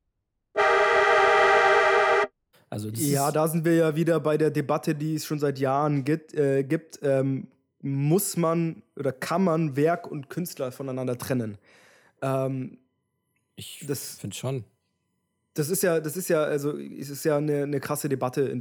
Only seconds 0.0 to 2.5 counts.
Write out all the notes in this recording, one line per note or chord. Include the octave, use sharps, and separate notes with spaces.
G4 G#4 A#4 D#5 E5 G5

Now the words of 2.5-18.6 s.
Also ja, da sind wir ja wieder bei der Debatte, die es schon seit Jahren gibt. Äh, gibt ähm, muss man oder kann man Werk und Künstler voneinander trennen? Ähm, ich finde schon das ist ja, das ist ja, also es ist ja eine, eine krasse Debatte in